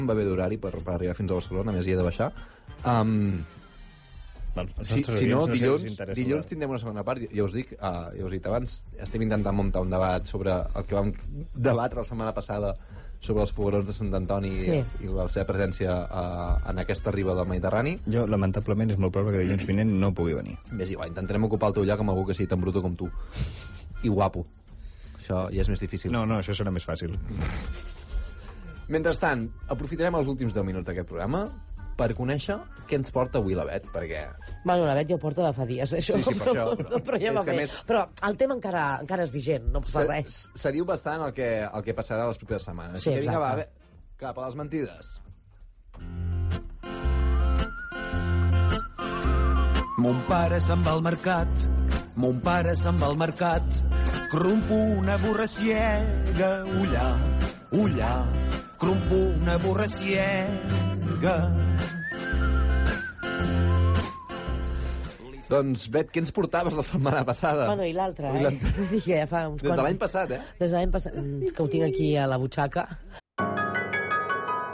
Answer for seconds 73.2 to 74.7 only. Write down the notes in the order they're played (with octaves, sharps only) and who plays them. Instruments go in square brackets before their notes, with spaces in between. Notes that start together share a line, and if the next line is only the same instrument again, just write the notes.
[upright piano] G#1 F#2 C#3 G#3 D#4 C#6 F#6
D#6 G#6
F#6 B6
G#6 C#7
D#6 G#6
C#6 F#6
B5 D#6